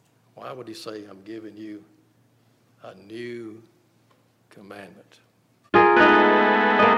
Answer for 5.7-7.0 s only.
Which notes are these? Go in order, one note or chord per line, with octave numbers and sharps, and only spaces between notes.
F4 G#4 A#4
G#3 A3 B3 D#4 B4
A#3 D#5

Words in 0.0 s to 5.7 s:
Why would he say, I'm giving you a new commandment?